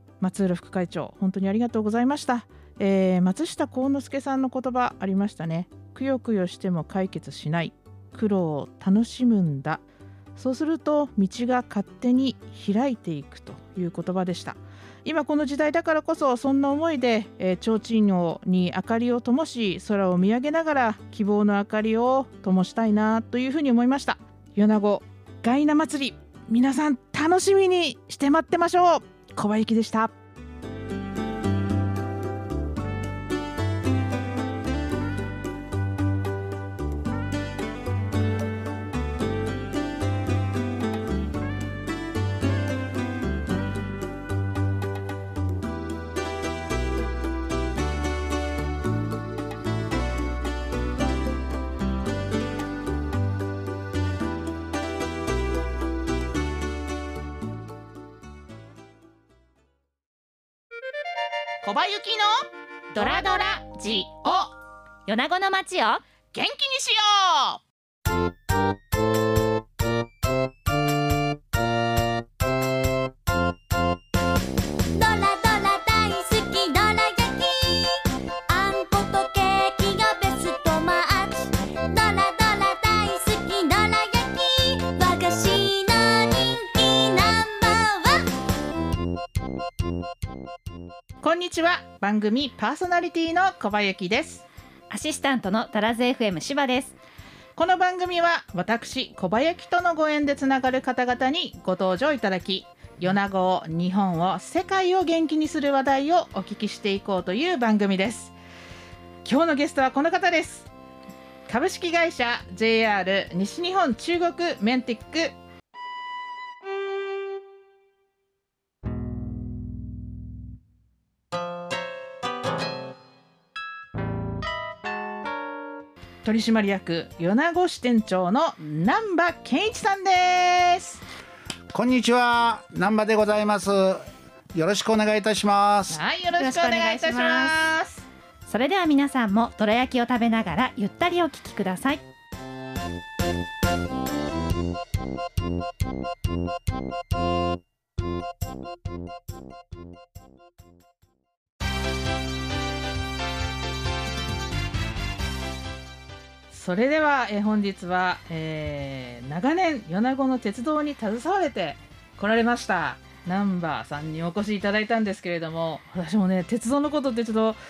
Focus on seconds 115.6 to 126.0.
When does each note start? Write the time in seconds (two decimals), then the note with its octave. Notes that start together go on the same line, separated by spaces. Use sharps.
115.75 B5
116.64 G4
118.83 B1 E2 G#2 B2
121.32 F3 E5
121.71 C5 C#5 E5 A#5
122.23 B3 G4 B4
122.43 C3 E3 F#3 G#3 A3
122.58 A3 D#5 E5 G#5
123.56 E6 G#6
123.94 A1 E2 G3
124.42 D#5 E5 B5
124.84 G#3 F#4 A5
125.24 D4 A#4 C#5